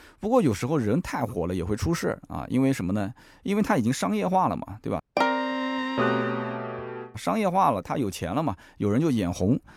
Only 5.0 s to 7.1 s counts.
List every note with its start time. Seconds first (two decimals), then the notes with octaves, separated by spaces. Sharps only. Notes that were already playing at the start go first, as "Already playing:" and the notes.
5.17 C4 A#4 D5 G5 A#5
5.98 B2 A3 G4 C#5 D#6 F#6